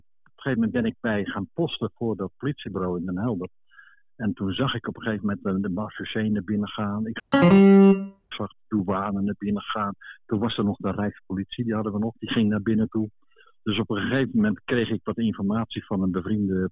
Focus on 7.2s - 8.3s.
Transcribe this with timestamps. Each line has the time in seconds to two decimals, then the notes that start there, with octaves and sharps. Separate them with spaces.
7.34 C#4
7.42 F3
7.51 G3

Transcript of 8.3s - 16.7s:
zag douane naar binnen gaan. Toen was er nog de Rijkspolitie, die hadden we nog. Die ging naar binnen toe. Dus op een gegeven moment kreeg ik wat informatie van een bevriende